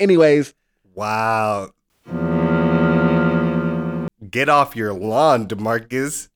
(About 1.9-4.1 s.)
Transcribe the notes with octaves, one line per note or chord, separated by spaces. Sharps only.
E2 F3 A#3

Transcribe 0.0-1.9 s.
Anyways, Wow.